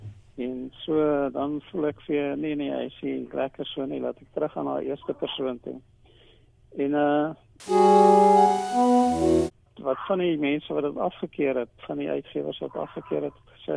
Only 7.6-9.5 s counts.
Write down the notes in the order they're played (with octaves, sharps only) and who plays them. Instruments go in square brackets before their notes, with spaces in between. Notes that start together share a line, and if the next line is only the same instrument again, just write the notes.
[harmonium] G3 G#4 [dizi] F#4
[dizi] F#5
[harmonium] B3
E2
[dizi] F#4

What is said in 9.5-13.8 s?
wat van die mense wat dit afgekeer het, van die uitgewers wat afgekeer het, gesê